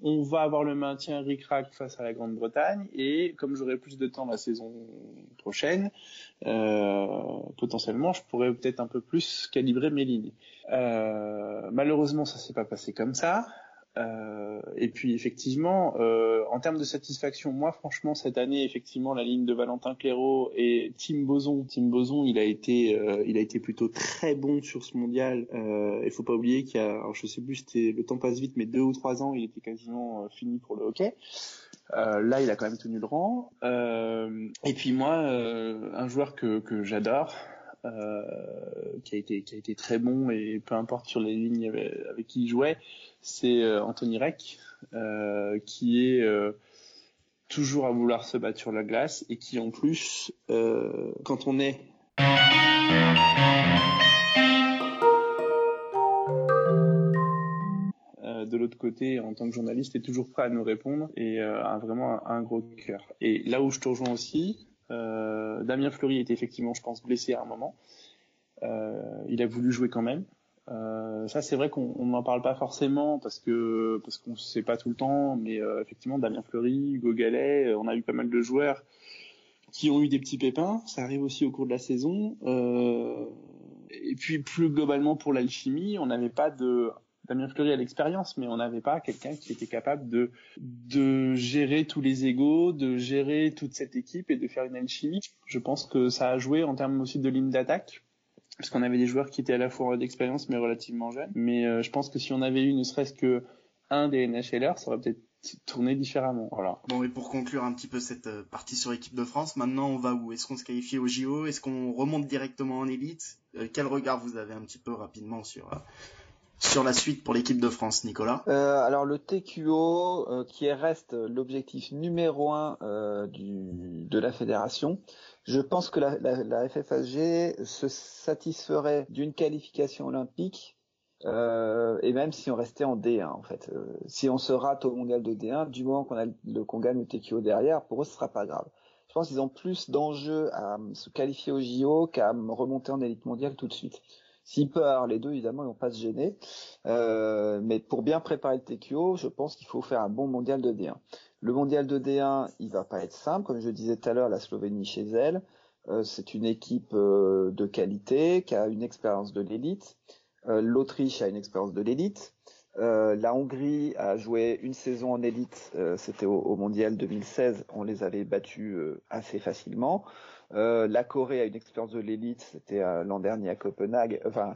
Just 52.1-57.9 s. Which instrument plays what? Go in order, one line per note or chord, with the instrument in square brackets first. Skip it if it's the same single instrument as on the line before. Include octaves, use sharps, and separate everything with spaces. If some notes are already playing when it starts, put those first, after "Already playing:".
[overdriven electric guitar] C#3
F#5
D#4
E2
A#5
C#3
F2
C6
D#5
C4
[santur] D#6
A#4
D#5
[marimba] G4 G5 A#5
D3 C5
A#4 C5 D6 D#6 G6
E3 G4
C6 A#6
G3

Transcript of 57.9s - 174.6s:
de l'autre côté en tant que journaliste, est toujours prêt à nous répondre et a vraiment un, gros cœur. Et là où je te rejoins aussi, Damien Fleury était effectivement, je pense, blessé à un moment. il a voulu jouer quand même. Euh, ça c'est vrai qu'on n'en parle pas forcément parce que parce qu'on sait pas tout le temps, mais euh, effectivement Damien Fleury, Hugo Gallet, euh, on a eu pas mal de joueurs qui ont eu des petits pépins. Ça arrive aussi au cours de la saison. Euh, et puis plus globalement pour l'alchimie, on n'avait pas de Damien Fleury a l'expérience, mais on n'avait pas quelqu'un qui était capable de de gérer tous les égaux, de gérer toute cette équipe et de faire une alchimie. Je pense que ça a joué en termes aussi de ligne d'attaque parce qu'on avait des joueurs qui étaient à la fois d'expérience mais relativement jeunes. Mais euh, je pense que si on avait eu ne serait-ce que un des NHLR, ça aurait peut-être tourné différemment. Voilà. Bon, et pour conclure un petit peu cette euh, partie sur l'équipe de France, maintenant on va où? Est-ce qu'on se qualifie au JO Est-ce qu'on remonte directement en élite? Euh, Quel regard vous avez un petit peu rapidement sur sur la suite pour l'équipe de France, Nicolas? Alors le TQO, qui reste l'objectif numéro un du, de la fédération, je pense que la, la, se satisferait d'une qualification olympique euh, et même si on restait en D1 en fait. Euh, si on se rate au mondial de D1, du moment qu'on a le qu'on gagne le TQO derrière, pour eux ce sera pas grave. Je pense qu'ils ont plus d'enjeux à se qualifier au JO qu'à remonter en élite mondiale tout de suite. S'ils peuvent les deux, évidemment, ils vont pas se gêner. Euh, mais pour bien préparer le TQO, je pense qu'il faut faire un bon mondial de D1. Le mondial de D1, il va pas être simple. Comme je disais tout à l'heure, la Slovénie chez elle, euh, c'est une équipe euh, de qualité qui a une expérience de l'élite. L'Autriche a une expérience de l'élite. la Hongrie a joué une saison en élite, c'était au, au, mondial 2016, on les avait battus assez facilement. Euh, la Corée a une expérience de l'élite, c'était euh, l'an dernier à Copenhague, enfin